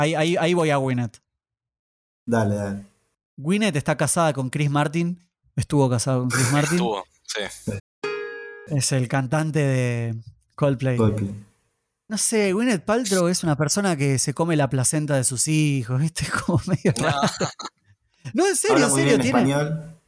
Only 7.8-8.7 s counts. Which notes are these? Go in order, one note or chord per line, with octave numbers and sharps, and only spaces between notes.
G#4 A#4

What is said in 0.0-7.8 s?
ahí, ahí- ahí voy a Gwyneth. Dale, dale. Gwyneth está casada con Chris Martin, estuvo casado con Chris Martin, Estuvo, sí.